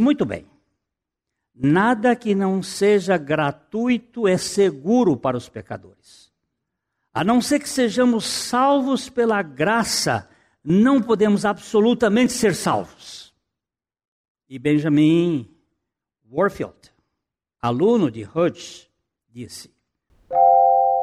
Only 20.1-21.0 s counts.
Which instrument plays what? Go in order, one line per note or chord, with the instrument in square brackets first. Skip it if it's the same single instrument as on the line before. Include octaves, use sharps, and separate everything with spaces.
[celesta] C5 F5 G5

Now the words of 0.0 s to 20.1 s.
muito bem: Nada que não seja gratuito é seguro para os pecadores. A não ser que sejamos salvos pela graça, não podemos absolutamente ser salvos. E Benjamin Warfield, aluno de Hodge, disse: